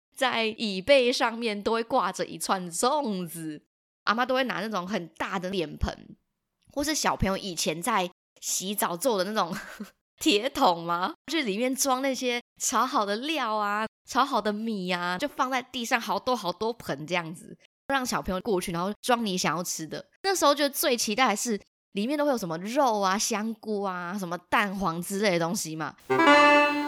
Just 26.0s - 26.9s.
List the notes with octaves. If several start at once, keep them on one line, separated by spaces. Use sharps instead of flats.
C3
E4
D4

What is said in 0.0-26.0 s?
在椅背上面都会挂着一串粽子，阿妈都会拿那种很大的脸盆，或是小朋友以前在洗澡做的那种。铁桶吗？就里面装那些炒好的料啊，炒好的米啊，就放在地上好多好多盆这样子。让小朋友过去，然后装你想要吃的。那时候就最期待是里面都会有什么肉啊、香菇啊、什么蛋黄之类的东西嘛。